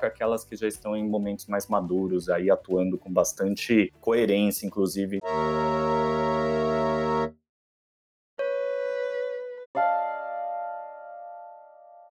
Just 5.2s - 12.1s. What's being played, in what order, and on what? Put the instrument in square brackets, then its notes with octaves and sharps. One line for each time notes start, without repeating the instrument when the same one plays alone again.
[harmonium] D#2 A#4 C#5 E5 A#5
[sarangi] B4 [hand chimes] C#5
[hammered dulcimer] D5 D#5 F5 A5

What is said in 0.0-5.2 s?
para aquelas que já estão em momentos mais maduros, aí atuando com bastante coerência, inclusive